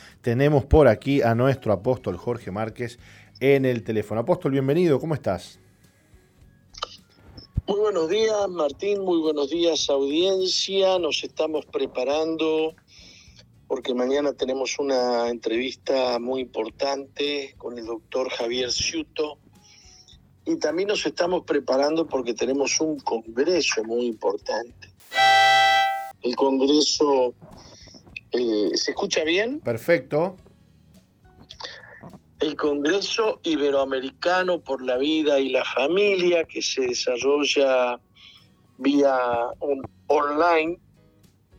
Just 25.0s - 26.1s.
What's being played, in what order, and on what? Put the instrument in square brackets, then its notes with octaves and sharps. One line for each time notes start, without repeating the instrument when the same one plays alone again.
[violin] E5 G5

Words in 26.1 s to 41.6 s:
El congreso, eh, ¿se escucha bien? Perfecto. El Congreso Iberoamericano por la Vida y la Familia que se desarrolla vía online